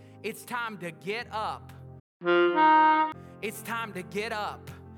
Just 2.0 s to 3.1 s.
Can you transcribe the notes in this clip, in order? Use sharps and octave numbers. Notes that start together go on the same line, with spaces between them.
F3
D#4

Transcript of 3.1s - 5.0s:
It's time to get up